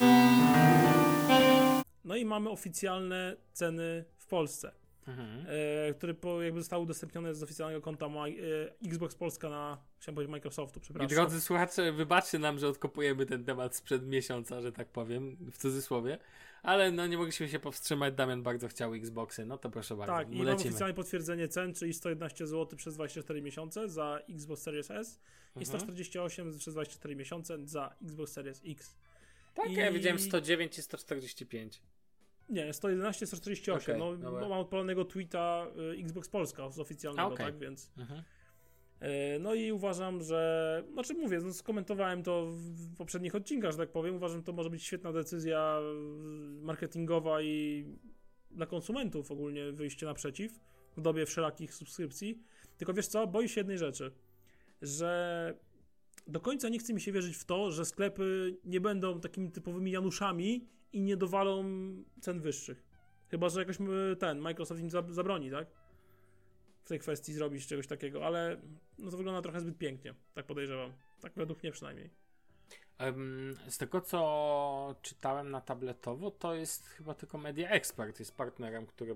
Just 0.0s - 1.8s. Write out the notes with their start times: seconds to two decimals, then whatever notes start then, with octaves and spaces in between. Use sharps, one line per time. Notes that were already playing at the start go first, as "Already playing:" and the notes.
Already playing: C3 B3
0.39 D3
0.54 D#3
0.69 F3
0.84 D4
1.29 C4